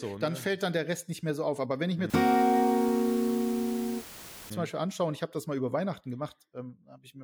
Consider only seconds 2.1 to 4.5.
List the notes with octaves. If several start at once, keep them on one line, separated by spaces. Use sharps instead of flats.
A#3 C4 F#4 A#4